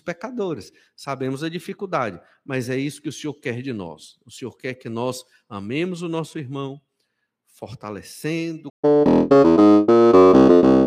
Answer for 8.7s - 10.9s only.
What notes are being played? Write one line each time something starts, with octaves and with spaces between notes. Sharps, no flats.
D3
E1
C#3
E2
G#2
A#2
F#2
C2
F2
C2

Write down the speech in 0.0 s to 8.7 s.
pecadores. Sabemos a dificuldade, mas é isso que o Senhor quer de nós. O Senhor quer que nós amemos o nosso irmão, fortalecendo,